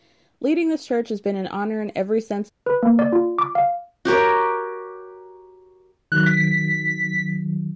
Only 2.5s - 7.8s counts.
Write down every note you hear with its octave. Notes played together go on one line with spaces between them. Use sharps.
B4
A#3
D5
F4
D6
F5
F#4 G4 A#4 C#5
D#3 F#3 F#6
B6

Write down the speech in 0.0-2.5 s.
Leading this church has been an honor in every sense